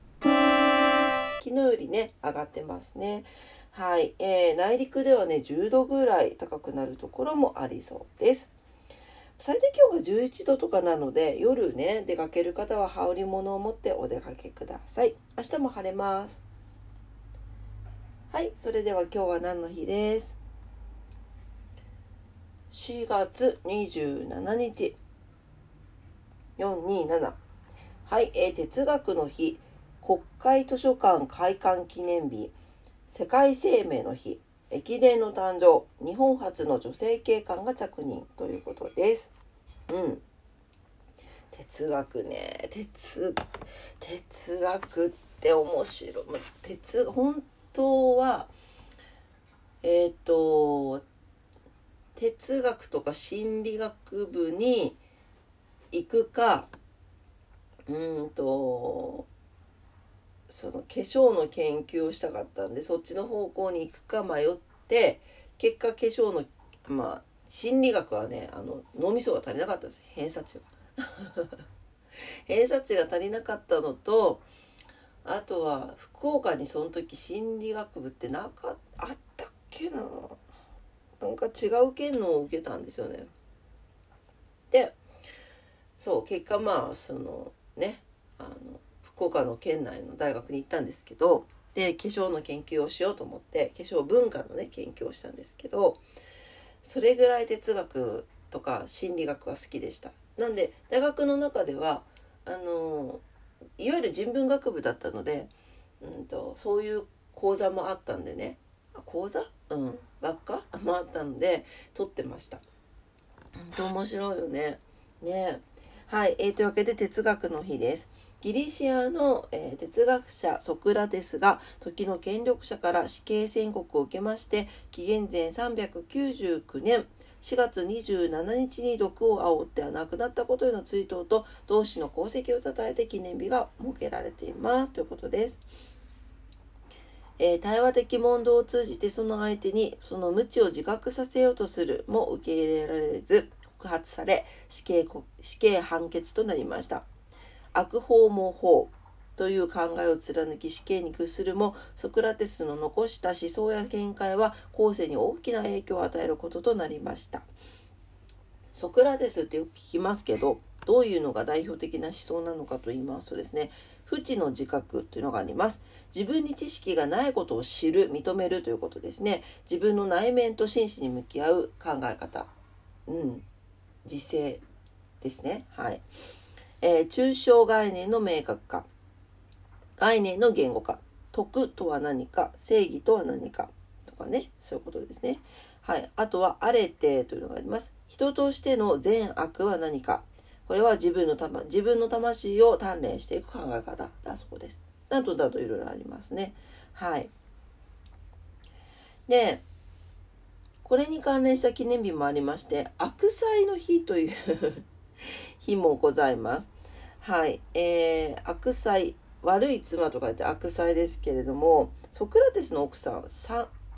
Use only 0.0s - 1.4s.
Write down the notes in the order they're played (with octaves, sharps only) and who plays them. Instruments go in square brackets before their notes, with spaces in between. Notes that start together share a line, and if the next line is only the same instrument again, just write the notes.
[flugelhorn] C4 [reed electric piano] C#4 D#4 [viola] D5 E5